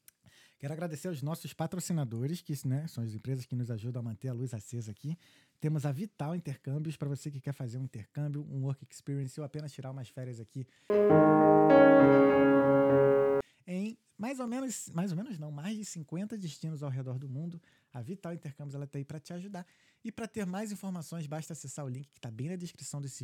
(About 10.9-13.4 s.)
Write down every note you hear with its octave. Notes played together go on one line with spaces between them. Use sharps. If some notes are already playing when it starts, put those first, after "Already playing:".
Already playing: G#3
D#3
G#3
C#4
C#3
C#4
C#3
C#3